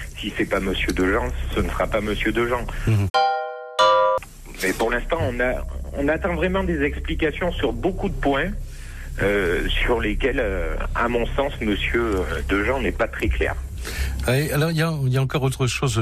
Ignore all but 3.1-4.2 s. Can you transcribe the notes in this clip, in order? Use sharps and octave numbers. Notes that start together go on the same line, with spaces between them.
B4 D#5 G5 C6 F6
C5 D#5 B5 D6 F6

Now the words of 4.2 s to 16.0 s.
Mais pour l'instant, on, attend vraiment des explications sur beaucoup de points. Euh, sur lesquels, euh, à mon sens, Monsieur euh, Dejean n'est pas très clair. Alors il y a, il y a encore autre chose.